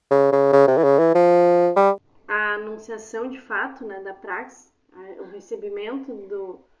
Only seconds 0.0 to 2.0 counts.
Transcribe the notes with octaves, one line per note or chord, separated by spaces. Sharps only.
C#3
C#3
C#3
C3
E3
C#3
E3
F3
G3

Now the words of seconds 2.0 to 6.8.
a anunciação de fato né, da Prax, a- o recebimento do,